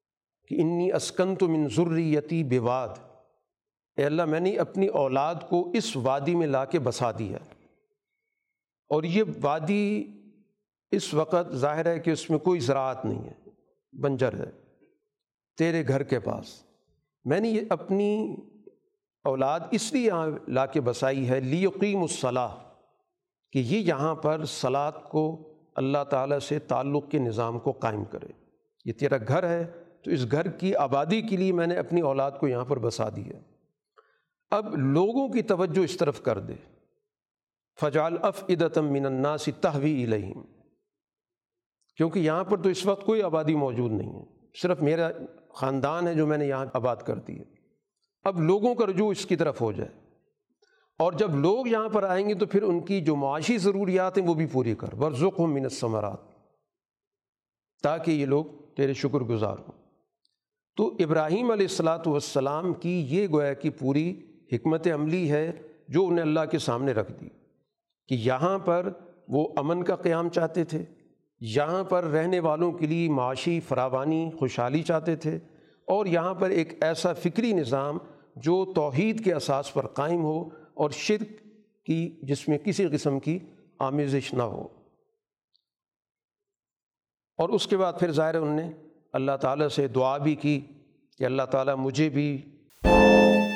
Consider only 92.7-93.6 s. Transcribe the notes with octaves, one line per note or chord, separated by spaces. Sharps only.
F2 G#2 G#3 A5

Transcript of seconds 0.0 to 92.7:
کہ انی اسکن تو من ضروریتی بواد۔ اے اللہ میں نے اپنی اولاد کو اس وادی میں لا کے بسا دیا اور یہ وادی اس وقت ظاہر ہے کہ اس میں کوئی زراعت نہیں ہے، بنجر ہے۔ تیرے گھر کے پاس۔ میں نے یہ اپنی اولاد اس لیے یہاں لا کے بسائی ہے لیقیم الصلاح کہ یہ یہاں پر سلاد کو اللہ تعالیٰ سے تعلق کے نظام کو قائم کرے۔ یہ تیرا گھر ہے تو اس گھر کی آبادی کے لیے میں نے اپنی اولاد کو یہاں پر بسا دیا اب لوگوں کی توجہ اس طرف کر دے۔ فجال اف ادتم من الناس تحوی الہم کیونکہ یہاں پر تو اس وقت کوئی آبادی موجود نہیں ہے۔ صرف میرا خاندان ہے جو میں نے یہاں آباد کر دی ہے۔ اب لوگوں کا رجوع اس کی طرف ہو جائے۔ اور جب لوگ یہاں پر آئیں گے تو پھر ان کی جو معاشی ضروریات ہیں وہ بھی پوری کر۔ ورژ و منت ثمرات تاکہ یہ لوگ تیرے شکر گزار ہوں۔ تو ابراہیم علیہ السلاۃ والسلام کی یہ گویا کی پوری حکمت عملی ہے جو انہیں اللہ کے سامنے رکھ دی۔ کہ یہاں پر وہ امن کا قیام چاہتے تھے، یہاں پر رہنے والوں کے لیے معاشی فراوانی، خوشحالی چاہتے تھے، اور یہاں پر ایک ایسا فکری نظام جو توحید کے اساس پر قائم ہو اور شرک کی جس میں کسی قسم کی آمیزش نہ ہو۔ اور اس کے بعد پھر ظاہر انہوں نے اللہ تعالیٰ سے دعا بھی کی کہ اللہ تعالیٰ مجھے بھی